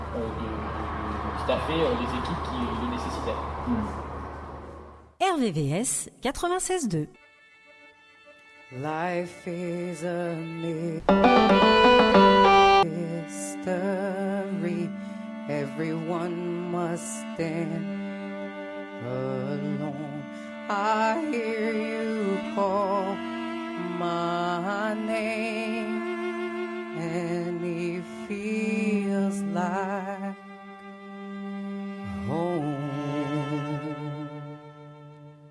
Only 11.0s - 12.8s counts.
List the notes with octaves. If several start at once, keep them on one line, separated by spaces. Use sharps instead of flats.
G3
B3 G4
A3
G3 B4
A3
B3
A3
G3 B4
G4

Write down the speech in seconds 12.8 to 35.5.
mystery. Everyone must stand alone. I hear you call my name, and it feels like home.